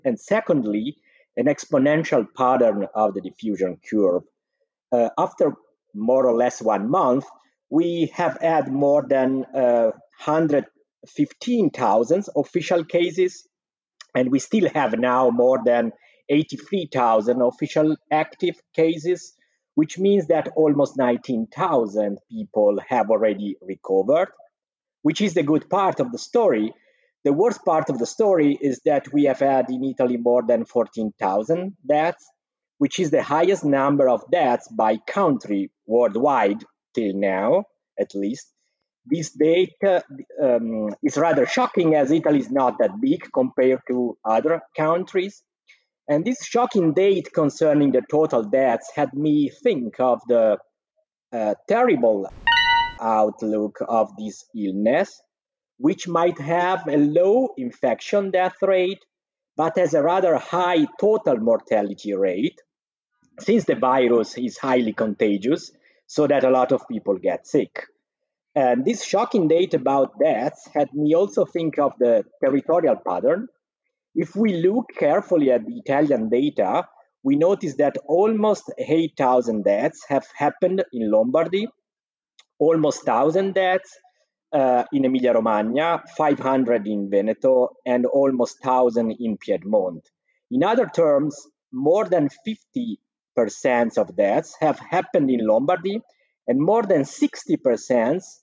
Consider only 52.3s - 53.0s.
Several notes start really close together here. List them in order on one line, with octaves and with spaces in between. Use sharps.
A#5 F#6 B6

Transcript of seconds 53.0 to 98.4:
outlook of this illness, which might have a low infection death rate, but has a rather high total mortality rate, since the virus is highly contagious, so that a lot of people get sick. And this shocking data about deaths had me also think of the territorial pattern. If we look carefully at the Italian data, we notice that almost 8,000 deaths have happened in Lombardy, almost 1,000 deaths uh, in Emilia Romagna, 500 in Veneto, and almost 1,000 in Piedmont. In other terms, more than 50% of deaths have happened in Lombardy and more than 60%